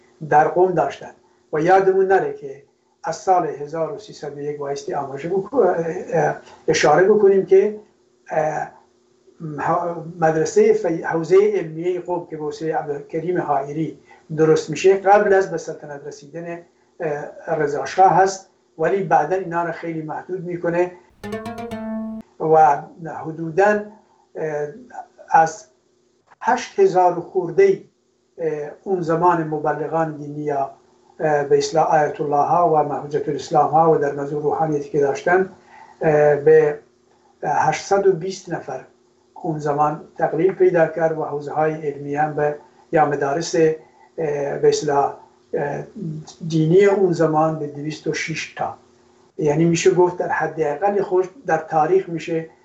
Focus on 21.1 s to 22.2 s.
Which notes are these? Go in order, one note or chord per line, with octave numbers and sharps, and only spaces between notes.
G#3
A3
A#3
A#3
A3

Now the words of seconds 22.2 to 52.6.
و حدودا از هشت هزار خورده اون زمان مبلغان دینی یا به اصلاح آیت الله ها و محجت الاسلام ها و در موضوع روحانیتی که داشتن به 820 نفر اون زمان تقلیل پیدا کرد و حوزه های علمی هم به یا مدارس به دینی اون زمان به 206 تا. یعنی میشه گفت در حد خوش در تاریخ میشه